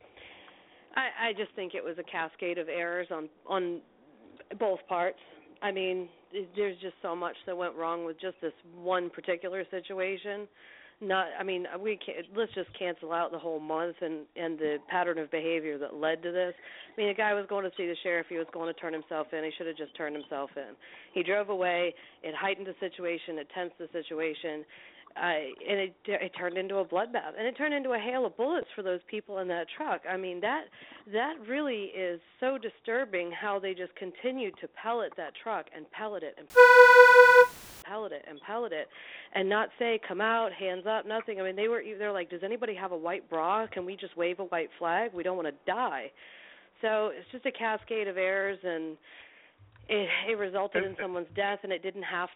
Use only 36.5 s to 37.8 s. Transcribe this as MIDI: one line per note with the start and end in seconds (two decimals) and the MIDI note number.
36.57 37.41 71